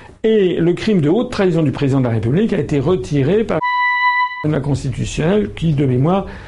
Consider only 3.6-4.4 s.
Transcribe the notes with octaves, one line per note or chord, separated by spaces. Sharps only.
B5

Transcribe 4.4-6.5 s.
une loi constitutionnelle qui, de mémoire,